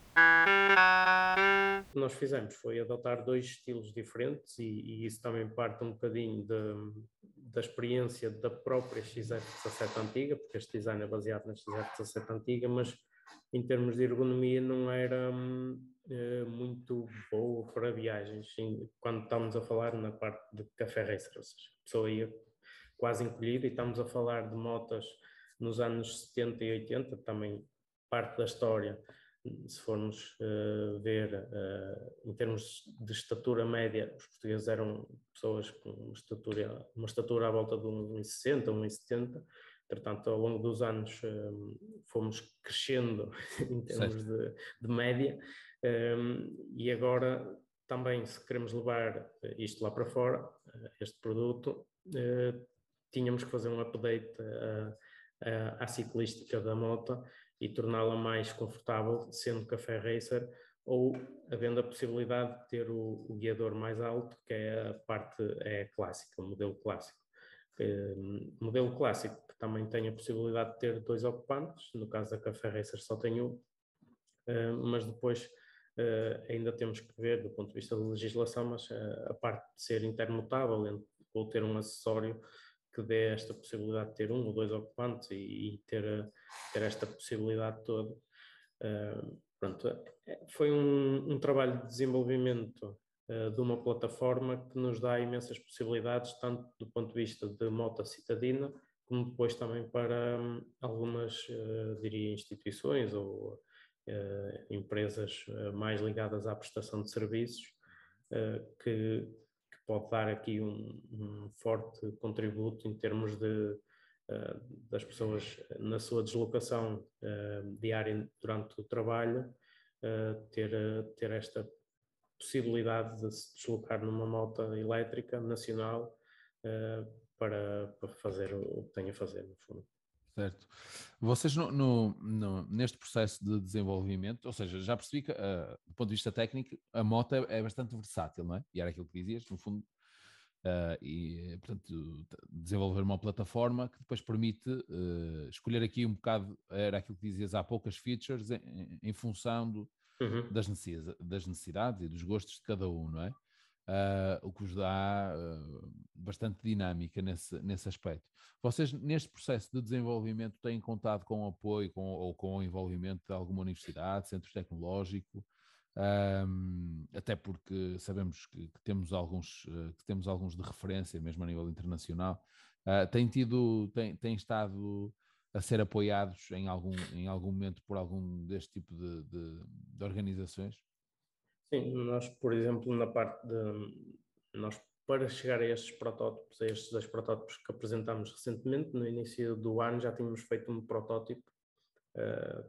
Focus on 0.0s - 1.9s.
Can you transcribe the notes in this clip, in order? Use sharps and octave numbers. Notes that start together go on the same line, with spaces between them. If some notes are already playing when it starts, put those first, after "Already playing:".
E3
G3
G3
F#3
F#3
G3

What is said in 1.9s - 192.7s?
que nós fizemos foi adotar dois estilos diferentes, e, e isso também parte um bocadinho de, da experiência da própria XF17 antiga, porque este design é baseado na XF17 antiga, mas em termos de ergonomia não era uh, muito boa para viagens, quando estamos a falar na parte de café racer, ou seja, a pessoa ia quase encolhida, e estamos a falar de motas nos anos 70 e 80, também parte da história se formos uh, ver uh, em termos de estatura média, os portugueses eram pessoas com uma estatura, uma estatura à volta de 1,60, 1,70. Entretanto, ao longo dos anos um, fomos crescendo em termos de, de, média um, e agora também se queremos levar isto lá para fora, este produto, uh, tínhamos que fazer um update à ciclística da moto e torná-la mais confortável, sendo café racer, ou havendo a possibilidade de ter o, o guiador mais alto, que é a parte é clássica, o modelo clássico. Um, modelo clássico que também tem a possibilidade de ter dois ocupantes, no caso da Café Racer só tem um, uh, mas depois uh, ainda temos que ver do ponto de vista da legislação, mas a parte de ser intermutável ou ter um acessório que dê esta possibilidade de ter um ou dois ocupantes e, e ter, ter esta possibilidade toda. Uh, pronto, é, foi um, um, trabalho de desenvolvimento uh, de uma plataforma que nos dá imensas possibilidades, tanto do ponto de vista de moto citadina, como depois também para um, algumas, uh, diria, instituições ou empresas mais ligadas à prestação de serviços, que, pode dar aqui um, um forte contributo em termos de, uh, das pessoas na sua deslocação uh, diária durante o trabalho, uh, ter, ter esta possibilidade de se deslocar numa moto elétrica nacional para, para fazer o que tem a fazer, no fundo. Certo. Vocês no, no, no, neste processo de desenvolvimento, ou seja, já percebi que uh, do ponto de vista técnico a moto é, é, bastante versátil, não é? E era aquilo que dizias, no fundo Uh, e, portanto, desenvolver uma plataforma que depois permite uh, escolher aqui um bocado, era aquilo que dizias há poucas features, em, em função do, uhum. das, necessidades, das, necessidades, e dos gostos de cada um, não é? Uh, o que vos dá bastante dinâmica nesse, nesse aspecto. Vocês, neste processo de desenvolvimento, têm contado com apoio com, ou com o envolvimento de alguma universidade, centro tecnológico? Um, até porque sabemos que, que temos alguns, uh, que temos alguns de referência, mesmo a nível internacional, uh, têm tido, têm, têm estado a ser apoiados em algum, em algum momento por algum deste tipo de, de, de organizações? Sim, nós, por exemplo, na parte de nós para chegar a estes protótipos, a estes dois protótipos que apresentámos recentemente, no início do ano já tínhamos feito um protótipo uh,